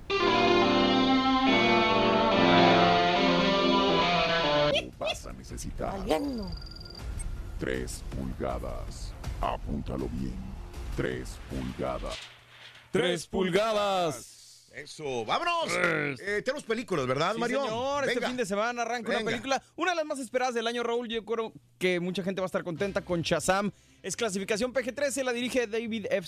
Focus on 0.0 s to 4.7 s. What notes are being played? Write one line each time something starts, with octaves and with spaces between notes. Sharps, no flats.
G4
G2 A#2 F4
E4
F4
F4
C4
G2 A#2 A3
G2 A#2
F2 A2 G3
F3
G3
F3
F2 G3
F3
G3
F2
E3
F3
E3
E3
D3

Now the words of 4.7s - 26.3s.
vas a necesitar Valiendo. 3 pulgadas. Apúntalo bien. 3 pulgadas. 3 pulgadas. Eso, vámonos. Eh, tenemos películas, ¿verdad, Sí, Mario? señor, este fin de semana arranca una película, una de las más esperadas del año, Raúl. Yo creo que mucha gente va a estar contenta con Shazam. Es clasificación PG-13, la dirige David F.